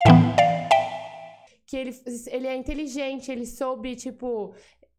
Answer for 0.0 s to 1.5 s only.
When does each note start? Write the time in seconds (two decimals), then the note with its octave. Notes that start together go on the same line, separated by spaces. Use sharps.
0.01 F5
0.05 A2 E3 B3 E5 G5
0.38 D5 F5
0.71 E5 G5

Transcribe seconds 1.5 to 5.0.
que ele, ele é inteligente, ele soube, tipo.